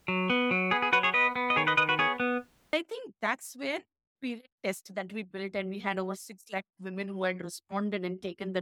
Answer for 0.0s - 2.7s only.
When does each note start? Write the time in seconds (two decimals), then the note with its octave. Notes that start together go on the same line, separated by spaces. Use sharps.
0.08 F#3
0.30 B3
0.51 F#3
0.71 B3 G#4
0.82 G#4
0.93 F#3 F#4 B4
1.03 G#4 C#5
1.14 B3 B4 D#5
1.36 B3
1.50 D#5
1.56 D#3 G#4 C#5
1.67 B4 D#5
1.77 D#3 B4 D#5
1.89 F#4 B4
1.99 B3 G#4 C#5
2.20 B3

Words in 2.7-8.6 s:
I think that's where period test that we built, and we had over six lakh women who had responded and taken the